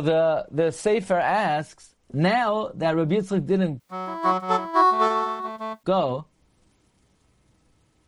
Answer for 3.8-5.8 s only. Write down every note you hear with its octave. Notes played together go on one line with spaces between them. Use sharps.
F#3
E4
F#3 F#4
F#3
A4
E4
F#4
A3
A4
F#4
A3
A3
A3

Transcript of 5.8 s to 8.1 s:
go,